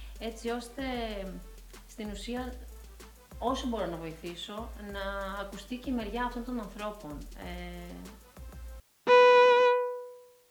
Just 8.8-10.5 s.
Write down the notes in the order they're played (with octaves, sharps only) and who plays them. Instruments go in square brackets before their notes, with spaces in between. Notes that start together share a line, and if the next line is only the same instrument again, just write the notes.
[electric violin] B4